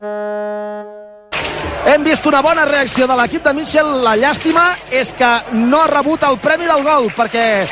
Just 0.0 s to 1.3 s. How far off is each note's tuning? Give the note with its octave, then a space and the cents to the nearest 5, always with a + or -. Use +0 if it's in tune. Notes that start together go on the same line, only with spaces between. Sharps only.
G#3 +10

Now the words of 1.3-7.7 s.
hem vist una bona reacció de l'equip de Mitchell. La llàstima és que no ha rebut el premi del gol, perquè